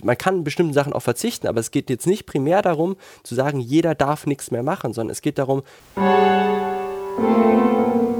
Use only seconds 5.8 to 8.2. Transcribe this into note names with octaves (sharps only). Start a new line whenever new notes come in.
G3 G#4 C#5 F#5 A5
A3 A#3 C4 F4 A4
B3
A#3